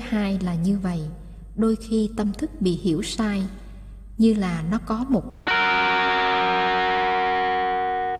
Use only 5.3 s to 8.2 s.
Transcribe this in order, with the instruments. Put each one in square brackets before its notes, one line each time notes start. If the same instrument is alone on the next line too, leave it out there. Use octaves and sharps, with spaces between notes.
[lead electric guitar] F#4 A#4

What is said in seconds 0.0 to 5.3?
hai là như vậy, đôi khi tâm thức bị hiểu sai, như là nó có một